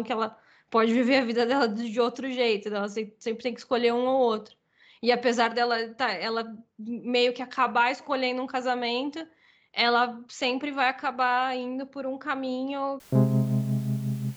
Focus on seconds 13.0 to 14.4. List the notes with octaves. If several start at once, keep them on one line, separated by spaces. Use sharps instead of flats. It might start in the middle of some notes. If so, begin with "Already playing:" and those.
C3 G#3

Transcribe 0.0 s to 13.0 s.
que ela pode viver a vida dela de outro jeito, ela sempre tem que escolher um ou outro. E apesar dela tá, ela meio que acabar escolhendo um casamento, ela sempre vai acabar indo por um caminho